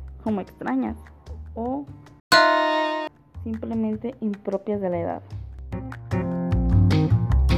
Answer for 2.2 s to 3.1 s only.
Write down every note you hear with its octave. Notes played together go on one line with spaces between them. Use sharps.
D#4 F4 E5 F#6